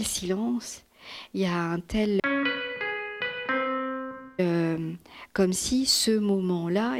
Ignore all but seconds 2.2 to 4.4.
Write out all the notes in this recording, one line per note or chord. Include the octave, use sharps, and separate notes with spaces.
C#4
B4
G#4
B4
C4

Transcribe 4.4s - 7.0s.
euh, comme si ce moment-là